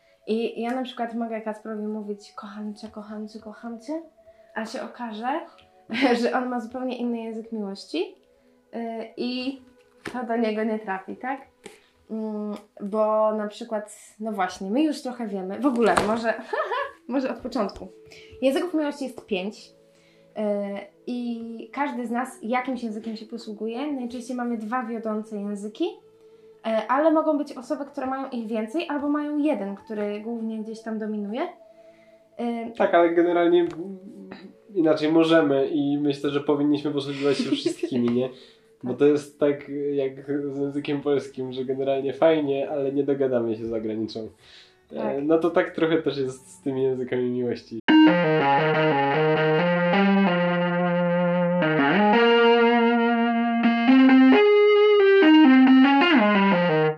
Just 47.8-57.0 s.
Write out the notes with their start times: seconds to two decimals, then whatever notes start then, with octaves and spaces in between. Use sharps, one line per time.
47.90 D#4
48.07 F3
48.24 D#3
48.41 C#3
48.58 D#3
48.74 D#3
48.91 C#3
49.14 D#3
49.36 D#3
49.59 F3
49.93 G3
50.27 F3
51.62 D#3
51.79 C#3
51.96 G#3
52.13 A#3
53.64 A#3
53.88 C4
54.09 C4
54.32 G#4
55.00 G4
55.22 D#4
55.44 C4
55.67 C4
55.84 C#4
56.01 F4
56.18 G#3
56.35 G3
56.52 F3
56.69 D#3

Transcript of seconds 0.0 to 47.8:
I ja na przykład mogę Kacprowi mówić kocham cię, kocham cię, kocham cię, a się okaże, że on ma zupełnie inny język miłości yy, i to do niego nie trafi, tak? Mm, Bo na przykład, no właśnie, my już trochę wiemy, w ogóle, może, może od początku. Języków miłości jest pięć yy, i każdy z nas jakimś językiem się posługuje. Najczęściej mamy dwa wiodące języki, ale mogą być osoby, które mają ich więcej, albo mają jeden, który głównie gdzieś tam dominuje. Yy, Tak, ale generalnie inaczej możemy i myślę, że powinniśmy posługiwać się wszystkimi, nie? Bo to jest tak jak z językiem polskim, że generalnie fajnie, ale nie dogadamy się za granicą. E, Tak. No to tak trochę też jest z tymi językami miłości.